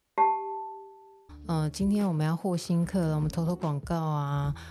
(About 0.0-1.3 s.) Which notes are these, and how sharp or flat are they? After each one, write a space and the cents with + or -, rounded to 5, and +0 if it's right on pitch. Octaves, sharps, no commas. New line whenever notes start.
G4 +0 A5 +5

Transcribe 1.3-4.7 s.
呃，今天我们要获新客，我们投投广告啊，